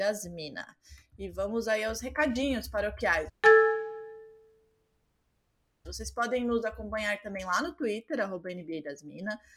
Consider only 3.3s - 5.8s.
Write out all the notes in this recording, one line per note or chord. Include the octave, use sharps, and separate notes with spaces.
A4 G#5 E6 G#6 A6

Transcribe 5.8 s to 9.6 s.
Vocês podem nos acompanhar também lá no Twitter, arroba NBA das Minas,